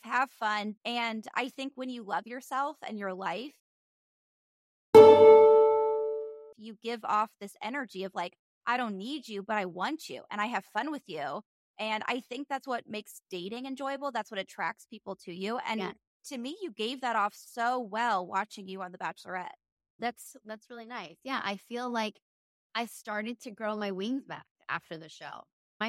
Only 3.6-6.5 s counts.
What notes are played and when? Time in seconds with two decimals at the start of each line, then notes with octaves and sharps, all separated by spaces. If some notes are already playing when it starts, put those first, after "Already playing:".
4.94 A4 D5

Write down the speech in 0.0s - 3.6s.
have fun. And I think when you love yourself and your life,